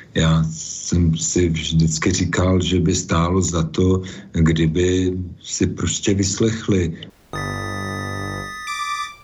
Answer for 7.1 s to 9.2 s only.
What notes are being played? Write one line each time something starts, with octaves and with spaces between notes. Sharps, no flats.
G1 D#6 A6 B6
D6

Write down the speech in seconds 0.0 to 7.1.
já jsem si vždycky říkal, že by stálo za to, kdyby si prostě vyslechli